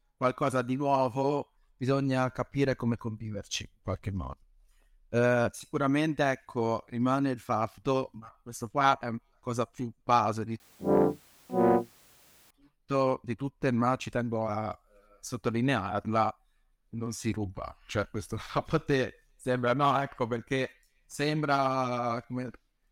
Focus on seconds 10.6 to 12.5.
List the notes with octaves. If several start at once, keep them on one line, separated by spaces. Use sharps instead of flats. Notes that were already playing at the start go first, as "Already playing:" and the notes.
F2 D3 G3
A#2 F#3 B3